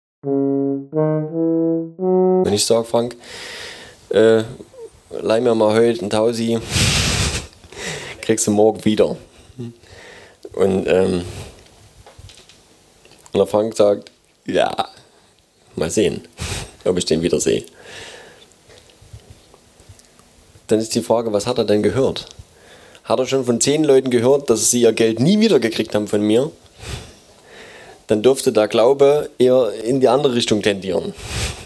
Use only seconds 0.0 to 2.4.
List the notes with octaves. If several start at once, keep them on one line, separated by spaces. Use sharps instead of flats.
C#3
D#3
E3
F#3